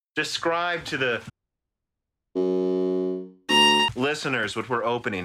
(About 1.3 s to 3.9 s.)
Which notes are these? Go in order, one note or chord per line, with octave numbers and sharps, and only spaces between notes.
F#2
D2 A#5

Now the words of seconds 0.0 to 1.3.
describe to the